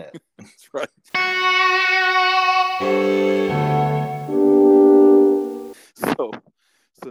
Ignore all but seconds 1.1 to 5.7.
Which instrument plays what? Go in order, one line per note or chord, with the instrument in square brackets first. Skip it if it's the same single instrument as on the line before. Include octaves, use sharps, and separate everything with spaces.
[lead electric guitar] F#4
[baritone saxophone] G2 [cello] A4 C#5 [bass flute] C5
[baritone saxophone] D2 [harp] D3 A3 B3 [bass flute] F#5
[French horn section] A#3 B3 D4 G4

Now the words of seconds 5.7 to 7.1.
So, so